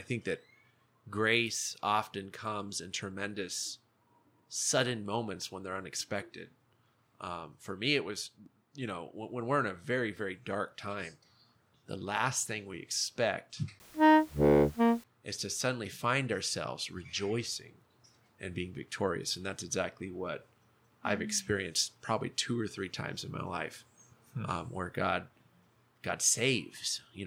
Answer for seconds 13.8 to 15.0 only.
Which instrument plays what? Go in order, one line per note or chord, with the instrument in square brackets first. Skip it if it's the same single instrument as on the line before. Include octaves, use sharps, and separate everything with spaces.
[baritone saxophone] D#4
D2
A#3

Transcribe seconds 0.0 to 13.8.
think that grace often comes in tremendous, sudden moments when they're unexpected. Um, for me, it was, you know, when, when we're in a very, very dark time, the last thing we expect